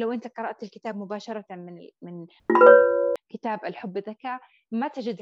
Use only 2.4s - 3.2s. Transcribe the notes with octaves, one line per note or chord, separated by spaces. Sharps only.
F4
B5
B4
C#5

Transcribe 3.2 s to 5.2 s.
كتاب الحب ذكاء ما تجد